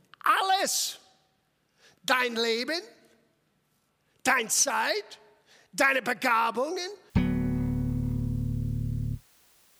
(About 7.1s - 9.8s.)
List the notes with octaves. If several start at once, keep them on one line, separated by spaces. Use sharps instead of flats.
D1 F#3 B3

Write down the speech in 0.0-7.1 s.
Alles. Dein Leben, deine Zeit, deine Begabungen,